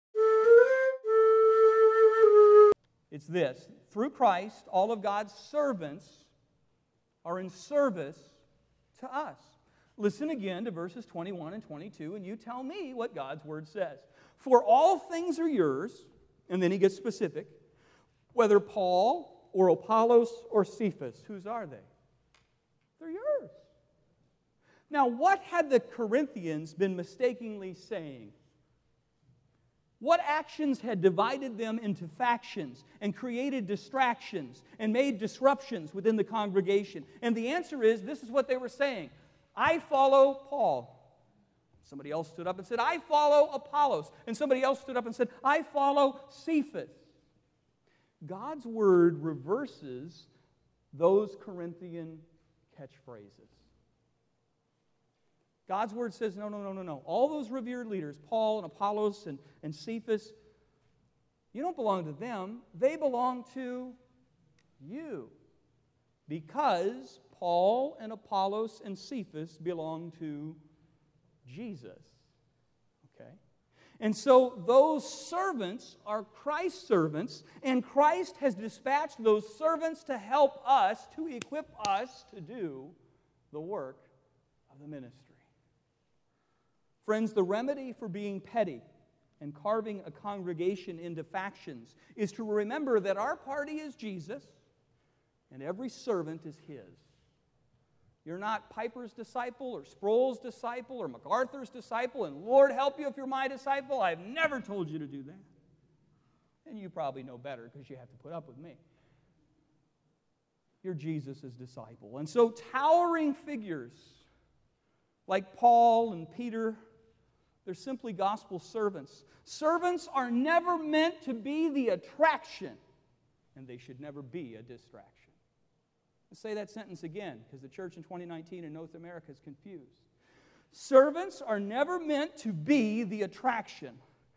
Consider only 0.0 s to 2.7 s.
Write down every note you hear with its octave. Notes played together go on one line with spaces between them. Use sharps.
A4
A#4
B4
C5
A4
G#4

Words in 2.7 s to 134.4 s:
It's this through Christ, all of God's servants are in service to us. Listen again to verses 21 and 22, and you tell me what God's word says. For all things are yours, and then he gets specific, whether Paul or Apollos or Cephas, whose are they? They're yours. Now, what had the Corinthians been mistakenly saying? What actions had divided them into factions and created distractions and made disruptions within the congregation? And the answer is this is what they were saying I follow Paul. Somebody else stood up and said, I follow Apollos. And somebody else stood up and said, I follow Cephas. God's word reverses those Corinthian catchphrases. God's word says, no, no, no, no, no. All those revered leaders, Paul and Apollos and, and Cephas, you don't belong to them. They belong to you. Because Paul and Apollos and Cephas belong to Jesus. Okay? And so those servants are Christ's servants, and Christ has dispatched those servants to help us, to equip us to do the work of the ministry. Friends, the remedy for being petty and carving a congregation into factions is to remember that our party is Jesus and every servant is his. You're not Piper's disciple or Sproul's disciple or MacArthur's disciple, and Lord help you if you're my disciple. I've never told you to do that. And you probably know better because you have to put up with me. You're Jesus' disciple. And so, towering figures like Paul and Peter, they're simply gospel servants. Servants are never meant to be the attraction, and they should never be a distraction. Let's say that sentence again because the church in 2019 in North America is confused. Servants are never meant to be the attraction,